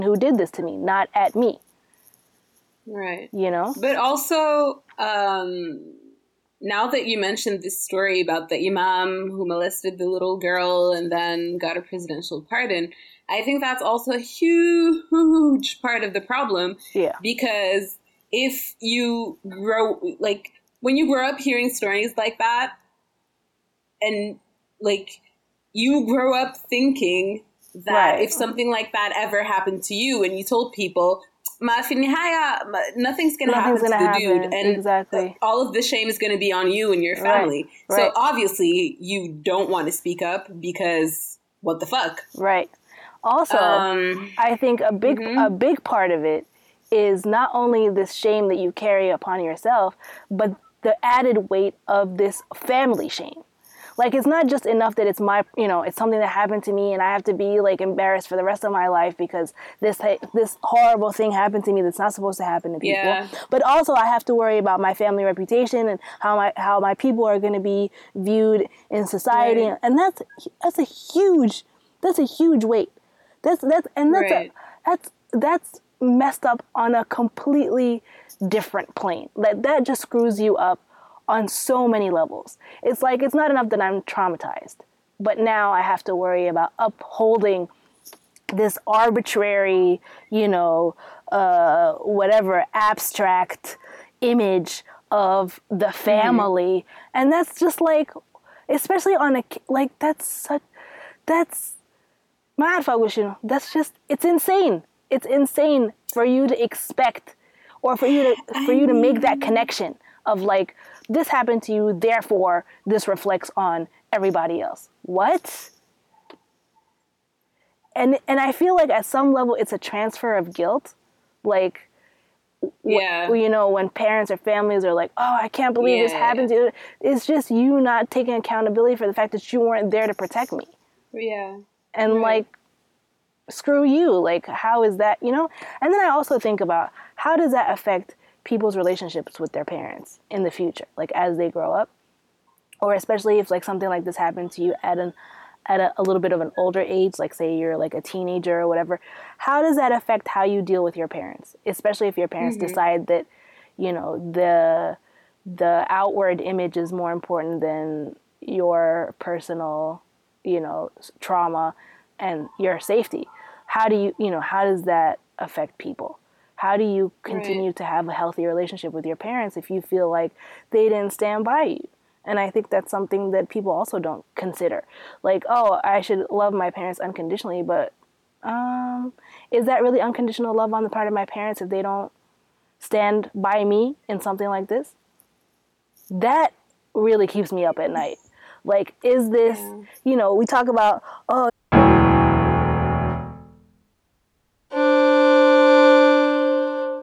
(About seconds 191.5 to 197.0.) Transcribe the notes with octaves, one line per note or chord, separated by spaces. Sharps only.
E1 D2 E3 F#3
D4 C5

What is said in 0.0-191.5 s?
who did this to me, not at me. Right. You know? But also, um, now that you mentioned this story about the imam who molested the little girl and then got a presidential pardon, I think that's also a huge part of the problem. Yeah. Because if you grow, like, when you grow up hearing stories like that, and, like, you grow up thinking that right. if something like that ever happened to you and you told people nothing's gonna nothing's happen gonna to the happen. dude and exactly all of the shame is gonna be on you and your family right. so right. obviously you don't want to speak up because what the fuck right also um, i think a big mm-hmm. a big part of it is not only this shame that you carry upon yourself but the added weight of this family shame like it's not just enough that it's my, you know, it's something that happened to me and I have to be like embarrassed for the rest of my life because this this horrible thing happened to me that's not supposed to happen to people. Yeah. But also I have to worry about my family reputation and how my how my people are going to be viewed in society right. and that's that's a huge that's a huge weight. That's that's and that's right. a, that's that's messed up on a completely different plane. That that just screws you up on so many levels. It's like it's not enough that I'm traumatized, but now I have to worry about upholding this arbitrary, you know, uh, whatever abstract image of the mm-hmm. family, mm-hmm. and that's just like, especially on a like that's such that's that's just it's insane. It's insane for you to expect or for you to for you to make that connection of like this happened to you, therefore this reflects on everybody else. What? And and I feel like at some level it's a transfer of guilt. Like yeah. you know, when parents or families are like, "Oh, I can't believe yeah, this happened to you." It's just you not taking accountability for the fact that you weren't there to protect me. Yeah. And right. like screw you. Like how is that, you know? And then I also think about how does that affect people's relationships with their parents in the future, like as they grow up, or especially if like something like this happened to you at an at a, a, little bit of an older age, like say you're like a teenager or whatever, how does that affect how you deal with your parents? Especially if your parents mm-hmm. decide that, you know, the the outward image is more important than your personal, you know, trauma and your safety. How do you, you know, how does that affect people? How do you continue right. to have a healthy relationship with your parents if you feel like they didn't stand by you and I think that's something that people also don't consider. Like, oh, I should love my parents unconditionally, but um, is that really unconditional love on the part of my parents if they don't stand by me in something like this? That really keeps me up at night. Like, is this, you know, we talk about, oh,